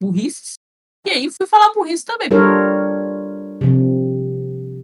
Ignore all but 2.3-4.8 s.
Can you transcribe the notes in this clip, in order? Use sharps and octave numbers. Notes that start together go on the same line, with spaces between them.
G3 D4 F4 A4 A#4 C#5
C3 F3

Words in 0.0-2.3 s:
burrices. E aí fui falar burrice também,